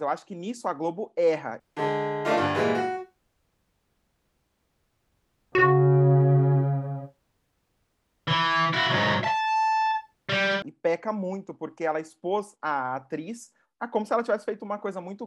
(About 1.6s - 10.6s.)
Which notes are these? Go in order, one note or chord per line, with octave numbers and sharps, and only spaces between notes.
D3 G#3
A3 A#3 D4 D#4 F4
D2 G2
A#2 E3 G3 G#3
F#4
C#3 F#4
E3
E4 F#4
G#2 F#3
A5
G3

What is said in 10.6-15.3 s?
e peca muito, porque ela expôs a atriz a como se ela tivesse feito uma coisa muito